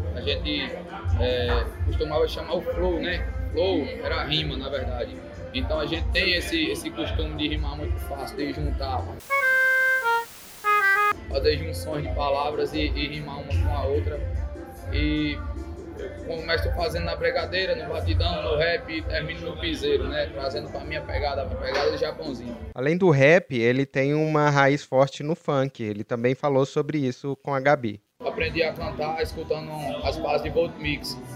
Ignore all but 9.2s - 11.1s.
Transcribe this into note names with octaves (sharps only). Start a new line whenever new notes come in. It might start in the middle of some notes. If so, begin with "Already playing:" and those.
C#5
C5
A#4
G#4
G4
G#4